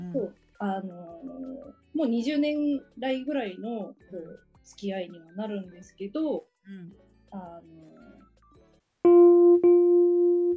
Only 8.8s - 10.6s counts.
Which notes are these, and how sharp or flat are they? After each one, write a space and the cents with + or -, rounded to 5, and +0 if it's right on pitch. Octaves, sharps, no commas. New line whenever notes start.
F4 -5
F4 +5